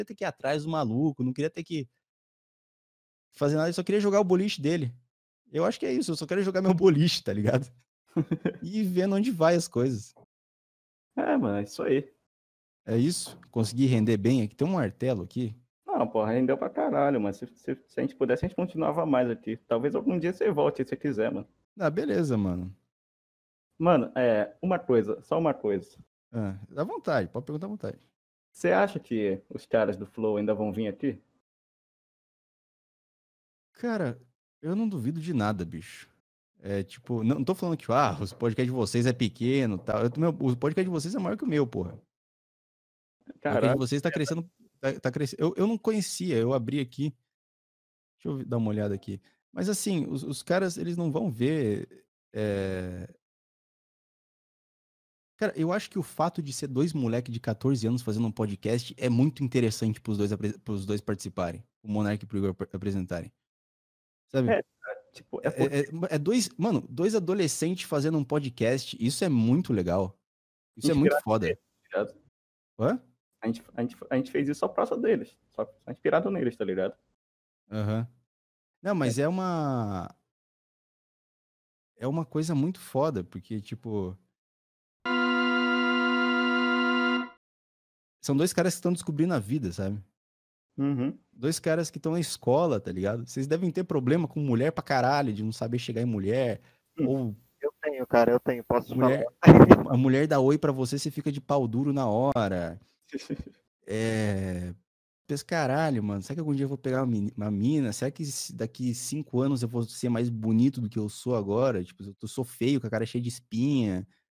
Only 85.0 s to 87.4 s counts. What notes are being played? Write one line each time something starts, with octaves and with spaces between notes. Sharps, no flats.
B3 F4 F5 B5 C6 F6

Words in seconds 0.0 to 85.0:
ter que ir atrás do maluco, não queria ter que fazer nada, ele só queria jogar o boliche dele. Eu acho que é isso, eu só quero jogar meu boliche, tá ligado? E vendo onde vai as coisas. É, mano, é isso aí. É isso? Consegui render bem aqui. Tem um martelo aqui. Não, porra, rendeu pra caralho, mano. Se, se, se a gente pudesse, a gente continuava mais aqui. Talvez algum dia você volte, se você quiser, mano. Ah, beleza, mano. Mano, é, uma coisa, só uma coisa. Ah, dá vontade, pode perguntar à vontade. Você acha que os caras do Flow ainda vão vir aqui? Cara, eu não duvido de nada, bicho. É tipo, não, não tô falando que ah, os podcasts de vocês é pequeno tal. Eu, meu, o podcast de vocês é maior que o meu, porra. O podcast de vocês tá crescendo. Tá, tá crescendo. Eu, eu não conhecia, eu abri aqui. Deixa eu dar uma olhada aqui. Mas assim, os, os caras, eles não vão ver. é, Cara, eu acho que o fato de ser dois moleques de 14 anos fazendo um podcast é muito interessante pros dois, pros dois participarem. O Monark e o Igor ap- apresentarem. Sabe? É, tipo, é É, é- é dois, mano, dois adolescentes fazendo um podcast. Isso é muito legal. Isso é muito foda. tá? Hã? A gente, a, gente, a gente fez isso só por causa deles. Só, inspirado neles, tá ligado? Aham. Não, mas é uma. É uma coisa muito foda, porque, tipo.